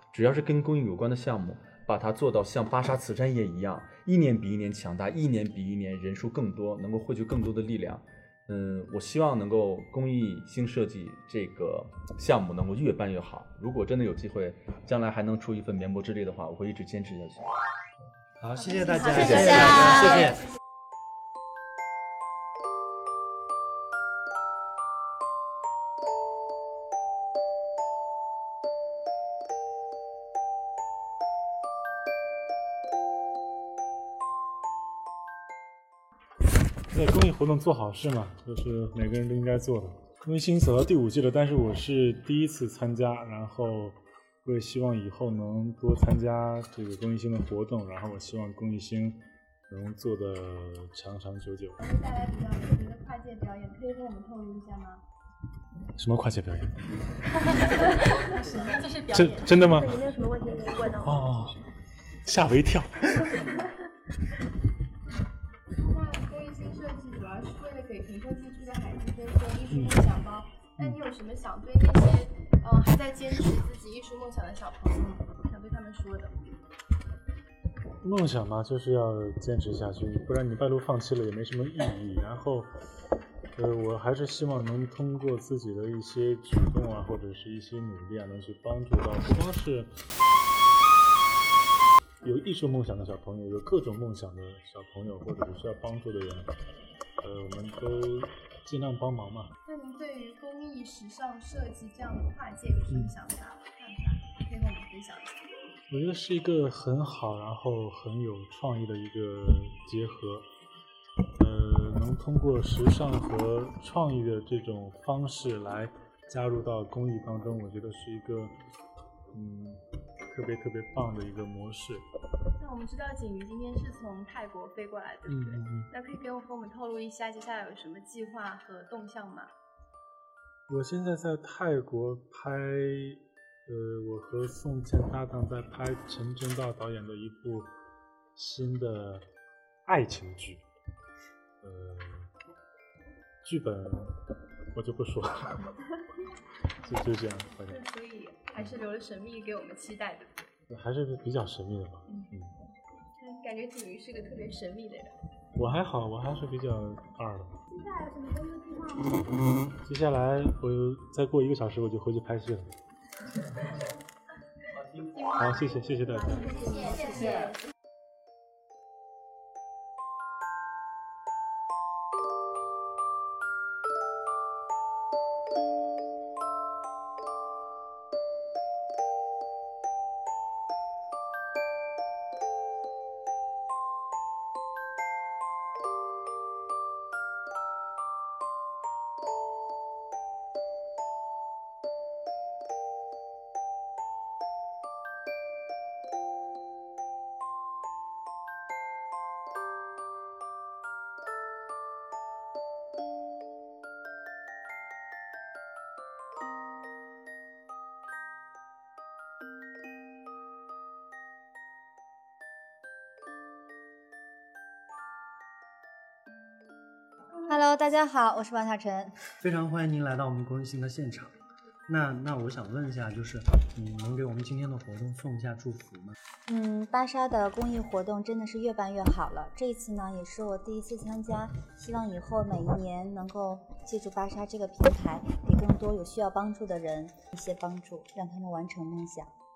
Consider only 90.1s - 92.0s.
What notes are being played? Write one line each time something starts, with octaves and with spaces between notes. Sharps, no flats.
C6
C#6
C#6
D#6
C#6
C6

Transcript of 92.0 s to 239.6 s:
有艺术梦想的小朋友，有各种梦想的小朋友，或者是需要帮助的人，呃，我们都。尽量帮忙嘛。那您对于公益、时尚设计这样的跨界有什么想法、看法？可以和我们分享一下。我觉得是一个很好，然后很有创意的一个结合。呃，能通过时尚和创意的这种方式来加入到公益当中，我觉得是一个嗯特别特别棒的一个模式。那我们知道景瑜今天是从泰国飞过来，对不对？那可以给我和我们透露一下接下来有什么计划和动向吗？我现在在泰国拍，呃，我和宋茜搭档在拍陈正道导演的一部新的爱情剧，呃，剧本我就不说了，就就这样，所以还是留了神秘给我们期待的。还是比较神秘的吧，嗯，感觉景瑜是个特别神秘的人。我还好，我还是比较二的。接下来有什么工作计划吗？接下来我再过一个小时我就回去拍戏了。好，谢谢，谢谢大家。谢谢。Hello，大家好，我是王小晨。非常欢迎您来到我们公益性的现场。那那我想问一下，就是你能给我们今天的活动送一下祝福吗？嗯，芭莎的公益活动真的是越办越好了。这一次呢，也是我第一次参加，希望以后每一年能够借助芭莎这个平台，给更多有需要帮助的人一些帮助，让他们完成梦想。